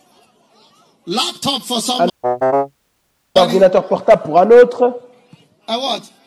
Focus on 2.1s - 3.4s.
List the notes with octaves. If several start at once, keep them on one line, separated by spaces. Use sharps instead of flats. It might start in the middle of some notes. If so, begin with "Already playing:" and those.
B2
C3
C#3